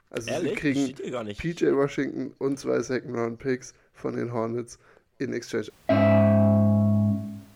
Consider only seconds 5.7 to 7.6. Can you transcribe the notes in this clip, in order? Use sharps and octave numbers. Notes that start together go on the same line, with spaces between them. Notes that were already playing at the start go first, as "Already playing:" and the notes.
G#2 C#4 E5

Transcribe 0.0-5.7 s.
Also Ehrlich? sie kriegen. PJ Washington und zwei Second Round Picks von den Hornets in Exchange.